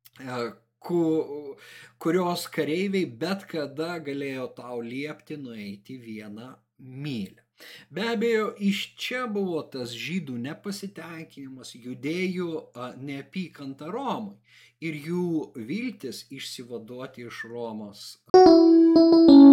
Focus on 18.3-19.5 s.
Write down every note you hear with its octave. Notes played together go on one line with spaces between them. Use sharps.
F#4
E4
E4
E4
C#4